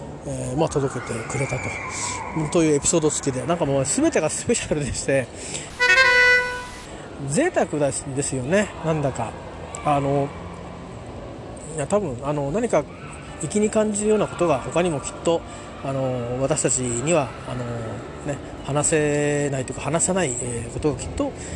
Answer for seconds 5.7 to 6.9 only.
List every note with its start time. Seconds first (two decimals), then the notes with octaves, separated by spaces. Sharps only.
5.80 B4
5.88 F#4
5.96 C5
6.04 B4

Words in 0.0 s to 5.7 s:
えー、まあ、届けてくれたとというエピソード付きでなんかもう全てがスペシャルでして